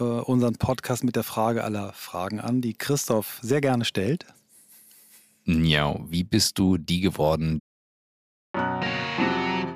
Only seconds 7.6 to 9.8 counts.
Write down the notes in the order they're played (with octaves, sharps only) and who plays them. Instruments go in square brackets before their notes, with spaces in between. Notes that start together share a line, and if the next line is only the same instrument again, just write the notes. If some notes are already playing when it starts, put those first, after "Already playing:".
[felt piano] F#2 B2 F#6
[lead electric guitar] A#3 C#5
[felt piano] F2 C3 [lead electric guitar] F#3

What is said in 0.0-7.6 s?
unseren Podcast mit der Frage aller Fragen an, die Christoph sehr gerne stellt. Ja, wie bist du die geworden,